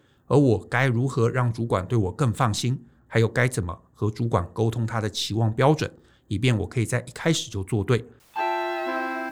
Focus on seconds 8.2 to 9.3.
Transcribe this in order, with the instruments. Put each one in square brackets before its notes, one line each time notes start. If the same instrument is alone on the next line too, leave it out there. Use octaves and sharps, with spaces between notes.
[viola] F4 E5 [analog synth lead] G5 [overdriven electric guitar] A5
[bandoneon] C4 E4 C5